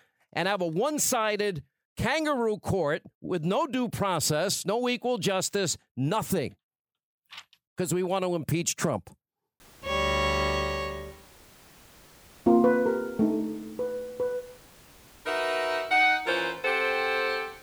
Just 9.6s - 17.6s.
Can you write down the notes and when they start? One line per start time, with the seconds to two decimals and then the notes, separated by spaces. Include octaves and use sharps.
9.85 D2 G3 C#5 A#6
12.46 A#3 C4 F4
12.64 B4
12.86 G4 A#4
13.19 A3 D4 D#4
13.79 B4
14.20 B4
15.26 D#4 F#4 A#4 B4 E5
15.92 D#4 F#5
16.27 E3 C#4 F4 A#4 C5
16.65 C4 G4 A4 C5 F#5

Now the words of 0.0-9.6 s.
and have a one sided kangaroo court with no due process, no equal justice, nothing. Because we want to impeach Trump.